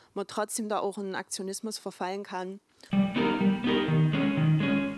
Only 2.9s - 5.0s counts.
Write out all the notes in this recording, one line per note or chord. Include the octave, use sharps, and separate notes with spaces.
G3
B3 D#4 G4 A#4
G3
B3 D#4 G4 A#4
D#3
G#3 C#4
D#3
G#3 C#4